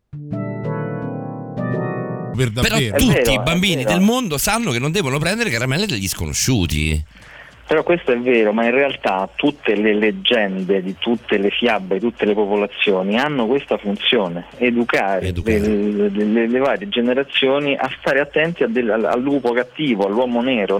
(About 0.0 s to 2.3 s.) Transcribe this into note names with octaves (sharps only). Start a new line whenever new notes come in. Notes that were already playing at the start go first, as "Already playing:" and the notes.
D3
A#2 F#3 G3 D4 E5
D#3 A#3 A4 B4 C#5
C4
B2 F3 G3 B3 D5 D#5
C3 E3 F#4 A4 A#4 D#5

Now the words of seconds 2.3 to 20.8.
per Però davvero. tutti i bambini del mondo sanno che non devono prendere caramelle degli sconosciuti. Però questo è vero, ma in realtà tutte le leggende di tutte le fiabe, di tutte le popolazioni hanno questa funzione, educare, Le, le- le varie generazioni a stare attenti a del- al, al lupo cattivo, all'uomo nero.